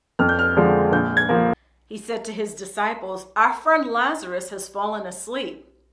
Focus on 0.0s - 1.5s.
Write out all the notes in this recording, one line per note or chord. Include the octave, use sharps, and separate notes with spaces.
F2 F6
G6
F6
D3 F3 G#3 D4
A#1 G6
G#6
F3 A#3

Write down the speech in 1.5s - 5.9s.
He said to his disciples, Our friend Lazarus has fallen asleep,